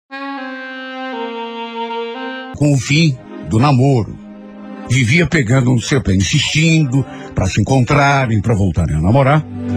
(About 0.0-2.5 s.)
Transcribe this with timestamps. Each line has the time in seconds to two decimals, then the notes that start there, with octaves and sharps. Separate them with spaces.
0.12 C#4
0.37 C4
1.13 A#3
1.90 A#3
2.15 C4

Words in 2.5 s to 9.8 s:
com o fim do namoro. Vivia pegando no seu pé, insistindo para se encontrarem, para voltarem a namorar.